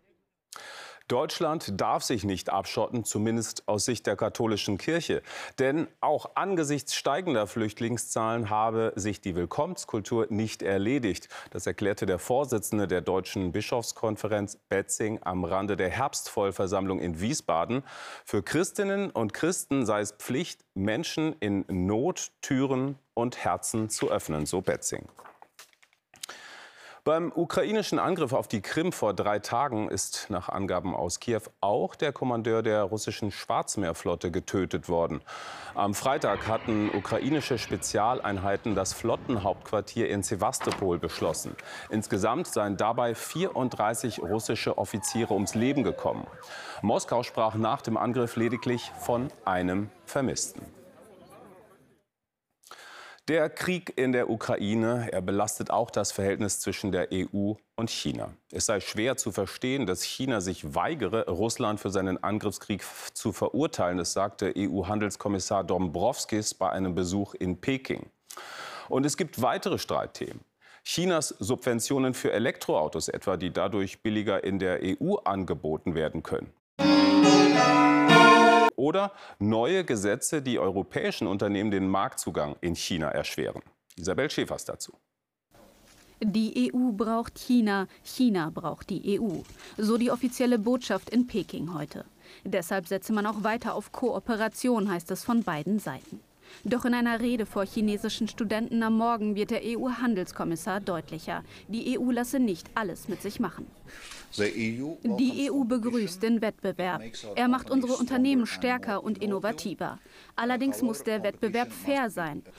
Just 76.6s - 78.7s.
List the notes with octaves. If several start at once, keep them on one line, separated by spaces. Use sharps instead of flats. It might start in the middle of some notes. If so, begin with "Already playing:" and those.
G2 C#4
D3 F#3 G#4
D3 B3 E5
A3 F4 A#4